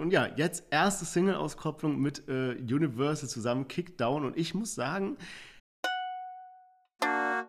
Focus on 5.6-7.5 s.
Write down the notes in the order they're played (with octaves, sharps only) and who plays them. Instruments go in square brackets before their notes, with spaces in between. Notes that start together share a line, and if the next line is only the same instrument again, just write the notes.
[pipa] F#5
[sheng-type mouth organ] A#3 F#4 [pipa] D4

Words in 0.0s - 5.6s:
Und ja, jetzt erste Single-Auskopplung mit äh, Universal zusammen, Kickdown und ich muss sagen,